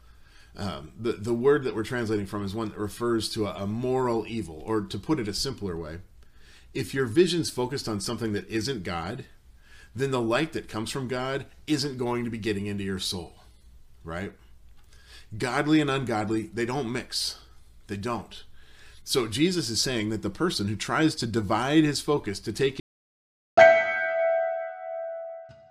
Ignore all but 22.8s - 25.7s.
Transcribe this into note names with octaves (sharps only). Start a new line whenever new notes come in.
E5 F#5 G6 B6 C#7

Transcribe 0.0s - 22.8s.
Um, the, the word that we're translating from is one that refers to a, a moral evil, or to put it a simpler way, if your vision's focused on something that isn't God, then the light that comes from God isn't going to be getting into your soul, right? Godly and ungodly, they don't mix. They don't. So Jesus is saying that the person who tries to divide his focus to take